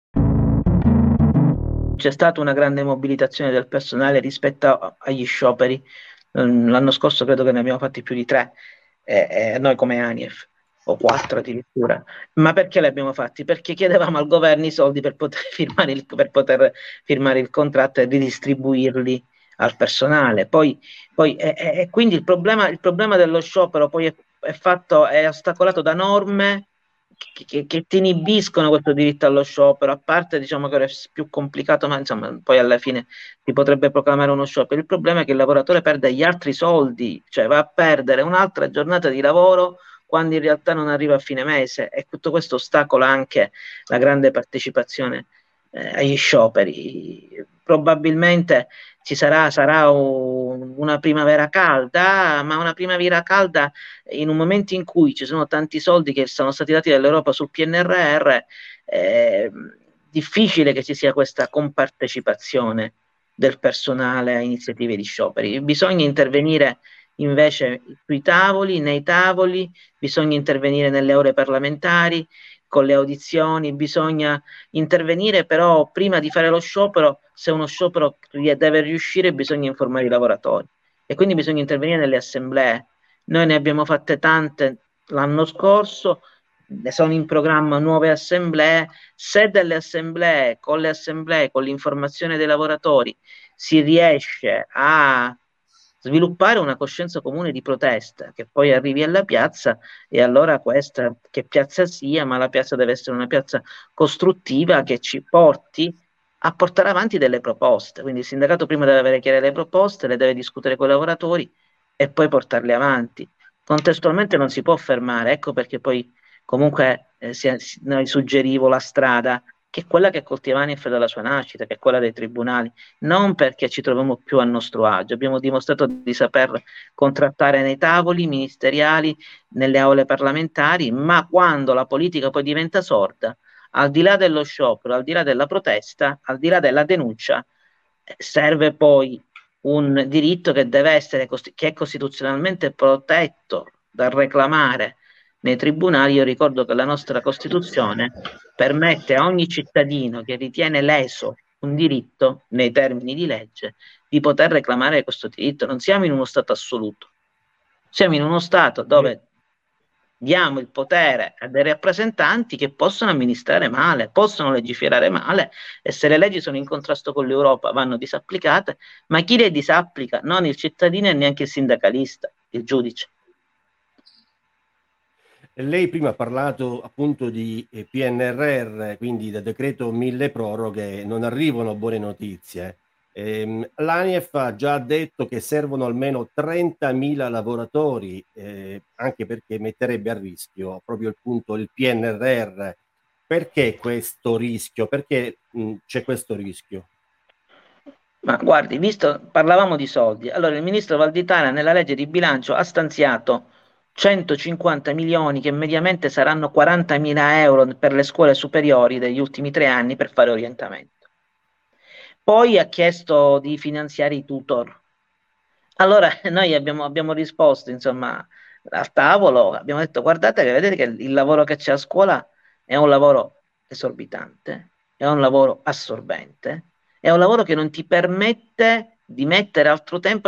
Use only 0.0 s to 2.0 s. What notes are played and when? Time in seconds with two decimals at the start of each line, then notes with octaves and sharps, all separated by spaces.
0.16 A#1 E2 A2 C#3
0.66 A#1 F#2 C#3 F3
0.84 E2 C#3 G#3 A#3
1.19 E2 D3 A3 A#3
1.34 C#3 E3 B3 D4
1.53 D#1